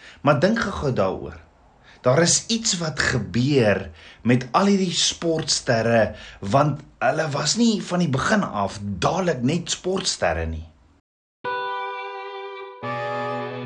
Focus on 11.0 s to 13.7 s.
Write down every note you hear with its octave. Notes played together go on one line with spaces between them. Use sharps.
G4 B4
B2 G#4 D5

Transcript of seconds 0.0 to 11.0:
Maar dink gou daaroor. Daar is iets wat gebeur met al hierdie sportsterre want hulle was nie van die begin af dadelik net sportsterre nie